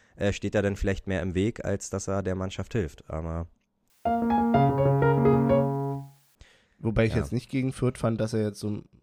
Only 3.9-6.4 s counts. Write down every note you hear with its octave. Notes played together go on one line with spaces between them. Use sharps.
A#3 F5
A#3
G#5
A#3
C#3 F5
C#3
C#5
C#3
C#3 A#4
A#3
G#4
C#3
C#3 C#5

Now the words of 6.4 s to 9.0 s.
Wobei ich ja. jetzt nicht gegen Fürth fand, dass er jetzt so,